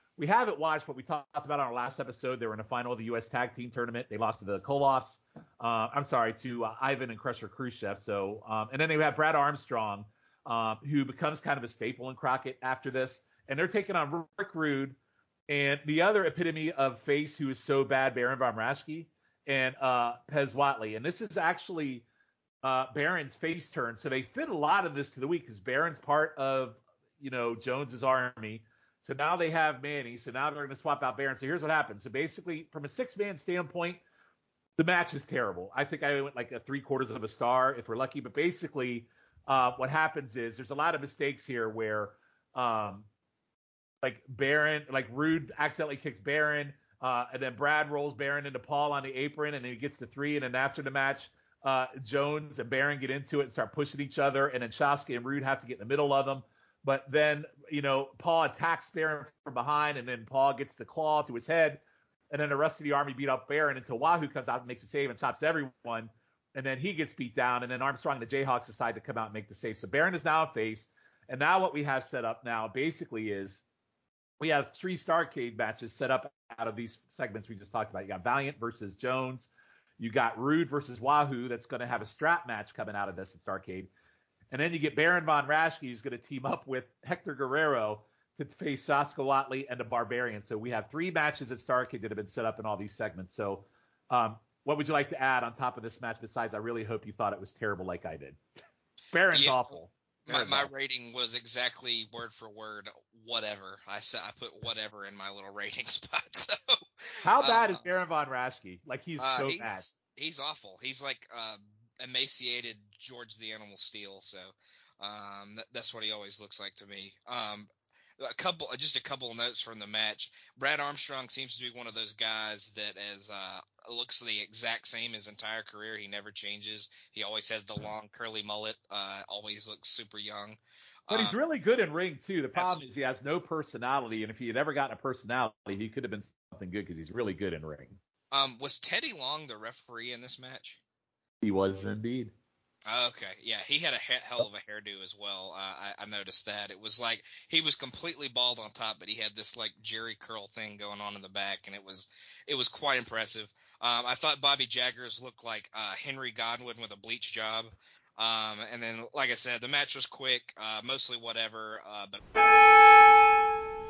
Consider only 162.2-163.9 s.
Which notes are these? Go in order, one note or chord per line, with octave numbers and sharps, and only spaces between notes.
A4 G#5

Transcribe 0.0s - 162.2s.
we haven't watched what we talked about on our last episode. They were in the final of the U.S. Tag Team Tournament. They lost to the Koloffs. Uh, I'm sorry, to uh, Ivan and Crusher Khrushchev. So, um, and then they have Brad Armstrong, uh, who becomes kind of a staple in Crockett after this. And they're taking on Rick Rude and the other epitome of face who is so bad, Baron von Raschke and uh, Pez Whatley. And this is actually uh, Baron's face turn. So they fit a lot of this to the week because Baron's part of, you know, Jones's army. So now they have Manny. So now they're going to swap out Baron. So here's what happens. So basically, from a six man standpoint, the match is terrible. I think I went like a three quarters of a star if we're lucky. But basically, uh, what happens is there's a lot of mistakes here where, um, like Baron, like Rude accidentally kicks Baron, uh, and then Brad rolls Baron into Paul on the apron, and then he gets to three. And then after the match, uh, Jones and Baron get into it and start pushing each other, and then Shaska and Rude have to get in the middle of them. But then, you know, Paul attacks Baron from behind, and then Paul gets the claw to his head, and then the rest of the army beat up Baron until Wahoo comes out and makes a save and chops everyone, and then he gets beat down, and then Armstrong and the Jayhawks decide to come out and make the save. So Baron is now a face, and now what we have set up now basically is we have three Starrcade matches set up out of these segments we just talked about. You got Valiant versus Jones. You got Rude versus Wahoo that's going to have a strap match coming out of this in Starrcade. And then you get Baron von Raschke who's going to team up with Hector Guerrero to face Shaska Whatley and the Barbarian. So we have three matches at Starrcade that have been set up in all these segments. So um, what would you like to add on top of this match besides I really hope you thought it was terrible like I did? Baron's yeah. awful. My, my rating was exactly word for word whatever. I said I put whatever in my little rating spot. So how bad uh, is Baron von Raschke? Like he's uh, so he's, bad. He's awful. He's like uh, emaciated George the Animal Steele. So um, that, that's what he always looks like to me. Um, a couple, just a couple of notes from the match. Brad Armstrong seems to be one of those guys that as uh, looks the exact same his entire career. He never changes. He always has the long curly mullet. Uh, always looks super young. But he's um, really good in ring too. The problem is he has no personality, and if he had ever gotten a personality, he could have been something good because he's really good in ring. Um, was Teddy Long the referee in this match? He was indeed. Okay, yeah, he had a hell of a hairdo as well. Uh, I, I noticed that it was like he was completely bald on top, but he had this like Jheri curl thing going on in the back, and it was it was quite impressive. Um, I thought Bobby Jaggers looked like uh, Henry Godwinn with a bleach job. Um, and then, like I said, the match was quick, uh, mostly whatever, uh, but